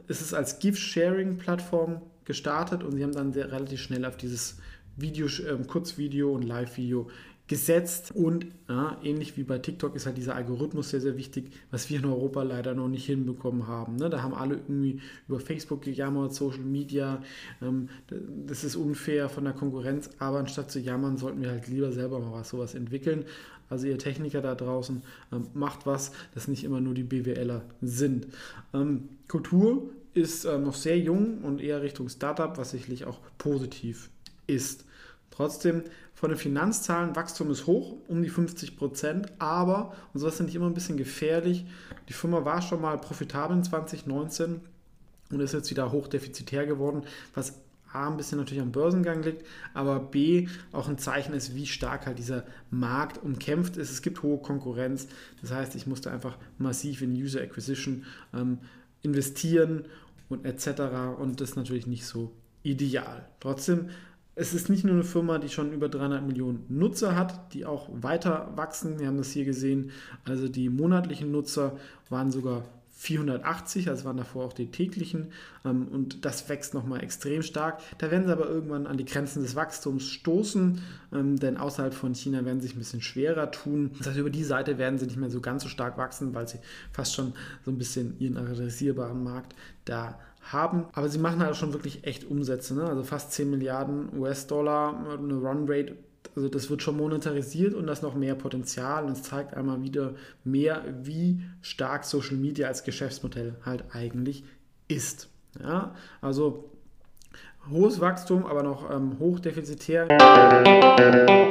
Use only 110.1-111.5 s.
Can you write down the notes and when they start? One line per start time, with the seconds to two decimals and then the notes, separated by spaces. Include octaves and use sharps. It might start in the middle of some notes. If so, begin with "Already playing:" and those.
Already playing: D3
110.20 C4 G4
110.35 B2
110.51 B2
110.65 G3
110.82 C4
110.98 B2
111.13 B2
111.28 G3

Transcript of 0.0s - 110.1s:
Es ist als Gift-Sharing-Plattform gestartet und sie haben dann sehr, relativ schnell auf dieses Video, ähm, Kurzvideo und Live-Video gesetzt und ja, ähnlich wie bei TikTok ist halt dieser Algorithmus sehr, sehr wichtig, was wir in Europa leider noch nicht hinbekommen haben. Ne? Da haben alle irgendwie über Facebook gejammert, Social Media, ähm, das ist unfair von der Konkurrenz, aber anstatt zu jammern, sollten wir halt lieber selber mal was sowas entwickeln. Also ihr Techniker da draußen, ähm, macht was, das nicht immer nur die BWLer sind. Ähm, Kultur ist äh, noch sehr jung und eher Richtung Startup, was sicherlich auch positiv ist. Trotzdem, von den Finanzzahlen, Wachstum ist hoch, um die 50 Prozent, aber, und sowas finde ich immer ein bisschen gefährlich, die Firma war schon mal profitabel in 2019 und ist jetzt wieder hochdefizitär geworden, was A, ein bisschen natürlich am Börsengang liegt, aber B, auch ein Zeichen ist, wie stark halt dieser Markt umkämpft ist. Es gibt hohe Konkurrenz, das heißt, ich musste einfach massiv in User Acquisition ähm, investieren und etc. Und das ist natürlich nicht so ideal. Trotzdem es ist nicht nur eine Firma, die schon über 300 Millionen Nutzer hat, die auch weiter wachsen. Wir haben das hier gesehen. Also die monatlichen Nutzer waren sogar 480, also waren davor auch die täglichen ähm, und das wächst nochmal extrem stark. Da werden sie aber irgendwann an die Grenzen des Wachstums stoßen, ähm, denn außerhalb von China werden sie sich ein bisschen schwerer tun. Das heißt, über die Seite werden sie nicht mehr so ganz so stark wachsen, weil sie fast schon so ein bisschen ihren adressierbaren Markt da haben. Aber sie machen halt schon wirklich echt Umsätze, ne? also fast 10 Milliarden US-Dollar, eine Run-Rate also das wird schon monetarisiert und das noch mehr Potenzial und es zeigt einmal wieder mehr, wie stark Social Media als Geschäftsmodell halt eigentlich ist. Ja, also hohes Wachstum, aber noch ähm, hochdefizitär.